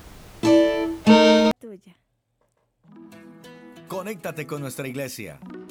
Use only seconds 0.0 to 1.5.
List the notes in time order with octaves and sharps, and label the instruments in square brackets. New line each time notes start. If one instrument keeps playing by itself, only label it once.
[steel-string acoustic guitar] E4 A4 D5
[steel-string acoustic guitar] A3 [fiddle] D#4 A#4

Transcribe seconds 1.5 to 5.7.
tuya. Conéctate con nuestra iglesia.